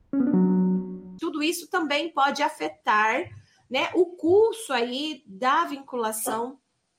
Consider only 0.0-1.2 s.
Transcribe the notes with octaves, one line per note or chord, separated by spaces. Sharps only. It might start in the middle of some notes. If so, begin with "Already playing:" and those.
C#4
B3
D4
F#3